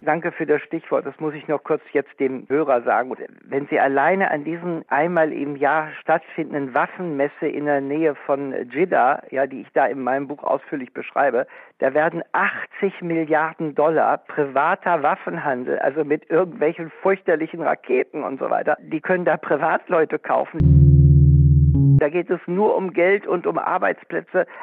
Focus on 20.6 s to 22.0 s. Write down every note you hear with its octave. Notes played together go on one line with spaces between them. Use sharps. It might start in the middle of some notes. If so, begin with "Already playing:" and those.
Already playing: D#2 C#3 F3
C#3